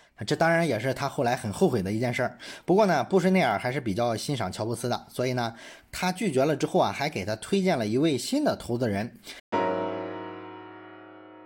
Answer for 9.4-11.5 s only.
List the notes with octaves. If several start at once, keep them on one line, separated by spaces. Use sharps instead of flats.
G#2 F#3 C#4 E4 A#4